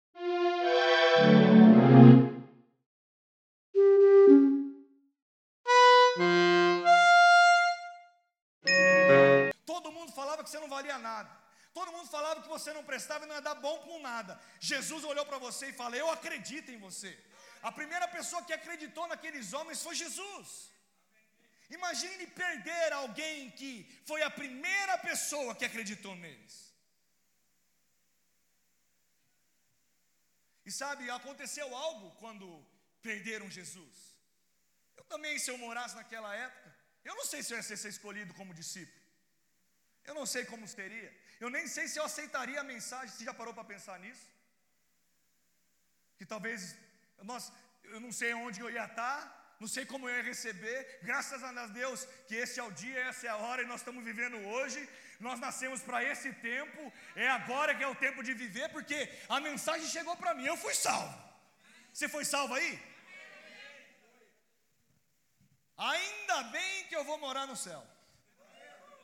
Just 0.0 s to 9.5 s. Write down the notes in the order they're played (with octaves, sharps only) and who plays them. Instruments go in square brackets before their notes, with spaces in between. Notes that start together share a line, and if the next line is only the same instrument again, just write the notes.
[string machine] F4
B4 E5 G5 C#6 G6 A6
D3 F#3 A3
C3 A#3 C4 F4 G#4
[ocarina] G4
G4
C#4
[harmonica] B4
F3
F5
[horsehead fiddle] F#3 C#5 [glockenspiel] A#6 D#7
[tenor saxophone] C#3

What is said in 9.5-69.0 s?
Todo mundo falava que você não valia nada. Todo mundo falava que você não prestava e não ia dar bom com nada. Jesus olhou para você e falou: Eu acredito em você. A primeira pessoa que acreditou naqueles homens foi Jesus. Imagine perder alguém que foi a primeira pessoa que acreditou neles. E sabe, aconteceu algo quando perderam Jesus. Eu também, se eu morasse naquela época, eu não sei se eu ia ser escolhido como discípulo. Eu não sei como seria. Eu nem sei se eu aceitaria a mensagem. Você já parou para pensar nisso? Que talvez, nós, eu não sei onde eu ia estar, não sei como eu ia receber. Graças a Deus que esse é o dia, essa é a hora e nós estamos vivendo hoje. Nós nascemos para esse tempo, é agora que é o tempo de viver, porque a mensagem chegou para mim, eu fui salvo. Você foi salvo aí? Ainda bem que eu vou morar no céu.